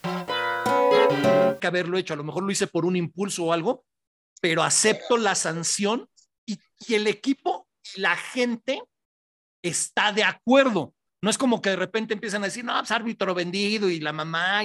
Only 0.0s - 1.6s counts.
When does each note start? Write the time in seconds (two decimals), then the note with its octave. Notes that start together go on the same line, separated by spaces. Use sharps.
0.04 F3
0.28 A#2 B4
0.66 B3 C#4
0.91 A3 C4 G#4
1.10 C#3 G4
1.24 F#3 A3 C4